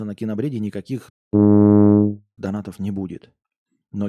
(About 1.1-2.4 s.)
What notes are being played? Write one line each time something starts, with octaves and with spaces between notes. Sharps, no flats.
G#2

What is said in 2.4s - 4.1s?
донатов не будет. Но